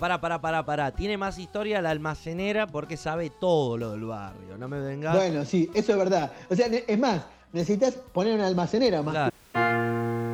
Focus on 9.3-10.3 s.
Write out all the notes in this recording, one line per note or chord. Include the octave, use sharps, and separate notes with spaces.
A#2 F4